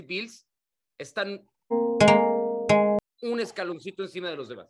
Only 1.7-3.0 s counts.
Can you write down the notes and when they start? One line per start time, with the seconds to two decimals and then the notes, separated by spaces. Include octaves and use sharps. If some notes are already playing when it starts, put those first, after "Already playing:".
Already playing: A#3 C4
2.00 G#3
2.08 A#3
2.69 G#3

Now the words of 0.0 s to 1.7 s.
y Bills están